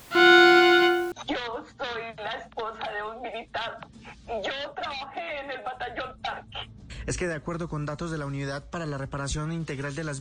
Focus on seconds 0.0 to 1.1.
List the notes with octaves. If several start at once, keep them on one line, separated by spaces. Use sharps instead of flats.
F4 F#5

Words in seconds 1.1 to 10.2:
Yo soy la esposa de un militar y yo trabajé en el batallón Tarque. Es que de acuerdo con datos de la Unidad para la Reparación Integral de las